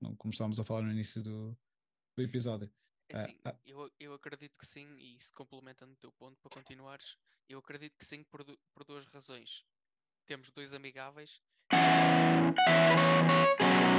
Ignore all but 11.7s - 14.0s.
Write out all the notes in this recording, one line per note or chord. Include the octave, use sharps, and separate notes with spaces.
E2 E3 C#4 F#5
F#5
E2 E3 C#4 E5
B4
C#5
C#5
B2 F#3 C#4 G#4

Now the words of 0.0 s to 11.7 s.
como estávamos a falar no início do, do episódio. É assim, eu, eu acredito que sim, e se complementando o teu ponto para continuares, eu acredito que sim por, por duas razões. Temos dois amigáveis